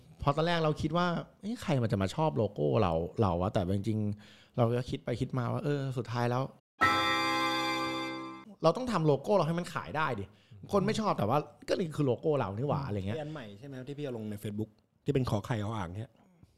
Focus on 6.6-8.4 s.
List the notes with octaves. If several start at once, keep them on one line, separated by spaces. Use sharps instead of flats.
C2 C5 G#5 D6 E6 A#6 B6